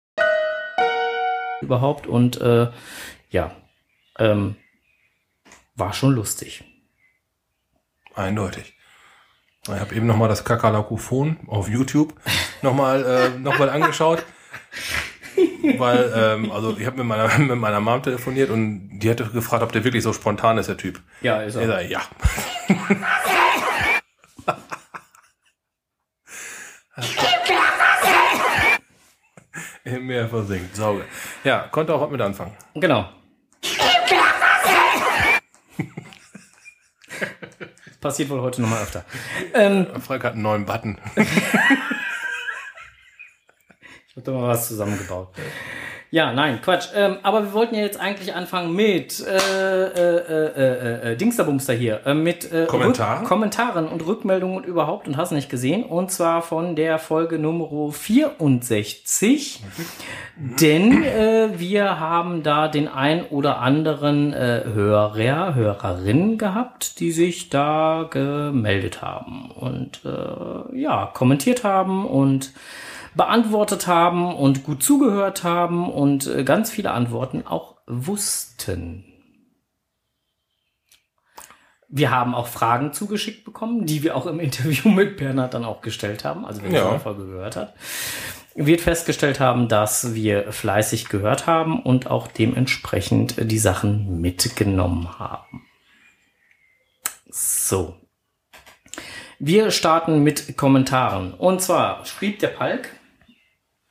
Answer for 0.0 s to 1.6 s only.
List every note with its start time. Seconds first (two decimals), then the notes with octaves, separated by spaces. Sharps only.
0.18 D#5 E5 F#6
0.78 A#4 F#5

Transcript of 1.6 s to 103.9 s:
überhaupt. Und äh, ja, ähm, war schon lustig. Eindeutig. Ich habe eben nochmal das Kakalakophon auf YouTube nochmal äh, noch mal angeschaut. Weil, ähm, also ich habe mit meiner, mit meiner Mom telefoniert und die hatte gefragt, ob der wirklich so spontan ist, der Typ. Ja, ist Ich sag, ja. Im Meer versinkt, Sauge. Ja, konnte auch was mit anfangen. Genau. Passiert wohl heute nochmal öfter. Frank hat einen neuen Button. Ich habe da mal was zusammengebaut. Ja, nein, Quatsch. Ähm, aber wir wollten ja jetzt eigentlich anfangen mit äh, äh, äh, äh, äh, Dingsterbumster hier. Äh, mit äh, Kommentaren? Kommentaren und Rückmeldungen und überhaupt und hast nicht gesehen. Und zwar von der Folge Nummer 64. Denn äh, wir haben da den ein oder anderen äh, Hörer, Hörerin gehabt, die sich da gemeldet haben und äh, ja, kommentiert haben und beantwortet haben und gut zugehört haben und äh, ganz viele Antworten auch wussten. Wir haben auch Fragen zugeschickt bekommen, die wir auch im Interview mit Bernhard dann auch gestellt haben, also wer Ja. die Folge gehört hat, wird festgestellt haben, dass wir fleißig gehört haben und auch dementsprechend die Sachen mitgenommen haben. So. Wir starten mit Kommentaren. Und zwar schrieb der Palk.